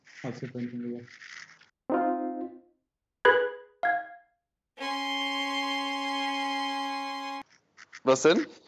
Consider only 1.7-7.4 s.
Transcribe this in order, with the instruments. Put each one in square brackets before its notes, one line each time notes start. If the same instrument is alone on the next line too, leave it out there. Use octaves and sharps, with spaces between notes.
[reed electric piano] C4 D#4 F4
[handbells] G#4 B4 B5 F#6 G#6
F5 G#6
[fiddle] C#4 C6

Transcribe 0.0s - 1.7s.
Hast du dann schon gesagt.